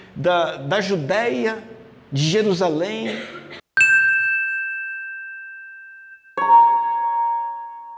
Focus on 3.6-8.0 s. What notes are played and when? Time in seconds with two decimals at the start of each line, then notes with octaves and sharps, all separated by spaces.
3.77 G6 E7
6.37 C#5 A#5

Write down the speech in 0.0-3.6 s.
da, da Judéia, de Jerusalém,